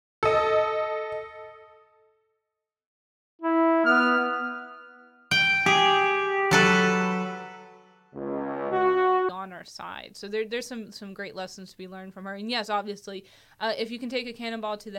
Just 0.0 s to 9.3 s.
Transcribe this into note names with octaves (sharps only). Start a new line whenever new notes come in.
A4 D#5
E4
B3 F6
G5
G4 G#4
F#3 A4 B4
C#2
F#4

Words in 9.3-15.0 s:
on our side. So there, there's some some great lessons to be learned from her. And yes, obviously, uh, if you can take a cannonball to the